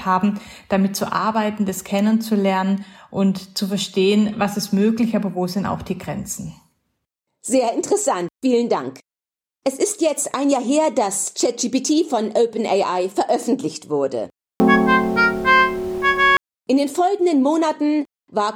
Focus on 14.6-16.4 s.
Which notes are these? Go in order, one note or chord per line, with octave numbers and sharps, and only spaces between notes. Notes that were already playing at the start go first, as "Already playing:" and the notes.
Already playing: F#3 A3 C4
C#5
C5
A#4
C5
C#5
C#5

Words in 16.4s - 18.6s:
In den folgenden Monaten war